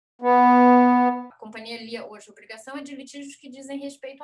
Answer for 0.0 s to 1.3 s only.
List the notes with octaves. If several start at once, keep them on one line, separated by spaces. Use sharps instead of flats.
B3